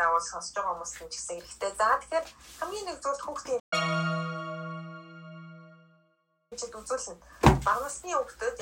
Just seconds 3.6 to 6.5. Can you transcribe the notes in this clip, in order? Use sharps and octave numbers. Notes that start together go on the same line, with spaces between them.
E3 D#5 C#6 F6